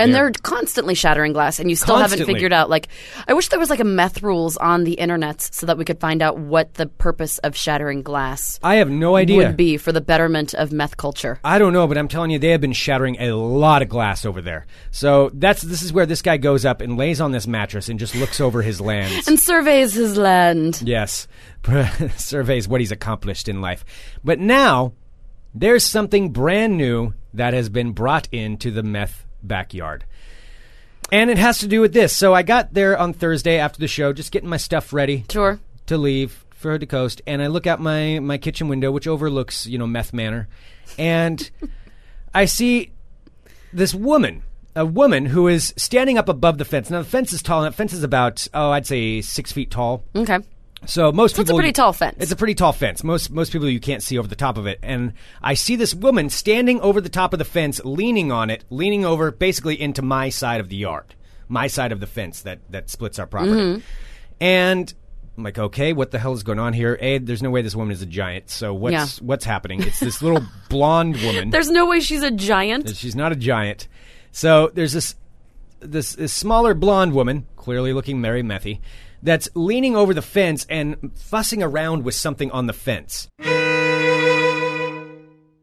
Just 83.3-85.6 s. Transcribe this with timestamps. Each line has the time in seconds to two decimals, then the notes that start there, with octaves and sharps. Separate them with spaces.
83.41 D#3 B4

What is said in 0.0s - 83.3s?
and they're constantly shattering glass, and you still haven't figured out. Like, I wish there was like a meth rules on the internet so that we could find out what the purpose of shattering glass I have no idea. would be for the betterment of meth culture. I don't know, but I'm telling you, they have been shattering a lot of glass over there. So that's this is where this guy goes up and lays on this mattress and just looks over his lands. And surveys his land. yes, surveys what he's accomplished in life. But now there's something brand new that has been brought into the meth backyard. And it has to do with this. So I got there on Thursday after the show, just getting my stuff ready Sure. to leave for the Coast, and I look out my my kitchen window, which overlooks you know Meth Manor, and I see this woman, a woman who is standing up above the fence. Now the fence is tall. and The fence is about oh, I'd say six feet tall. Okay. So most So it's a pretty tall fence. It's a pretty tall fence. Most most people you can't see over the top of it. And I see this woman standing over the top of the fence, leaning on it, leaning over basically into my side of the yard, my side of the fence that that splits our property. Mm-hmm. And I'm like, okay, what the hell is going on here? A, there's no way this woman is a giant. So what's Yeah. what's happening? It's this little blonde woman. There's no way she's a giant. She's not a giant. So there's this this, this smaller blonde woman, clearly looking Mary Methy, that's leaning over the fence and fussing around with something on the fence.